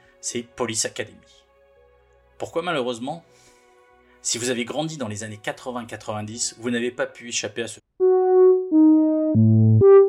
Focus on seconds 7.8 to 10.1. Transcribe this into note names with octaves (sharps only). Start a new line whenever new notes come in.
F#4
D#4
A2
G4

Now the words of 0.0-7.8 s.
c'est Police Academy. Pourquoi malheureusement? Si vous avez grandi dans les années 80-90, vous n'avez pas pu échapper à ce